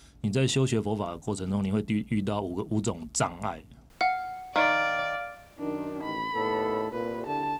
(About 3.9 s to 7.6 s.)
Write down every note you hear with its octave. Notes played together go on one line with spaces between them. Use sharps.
F5 F#5
D#3 D5 F5 F6 D7
F#2 D#3 D4
A1 B5
D#2 A2 B3 A4
C2 A#2 B4
D3 A5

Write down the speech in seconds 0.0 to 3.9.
你在修学佛法的过程中，你会遇遇到五个五种障碍，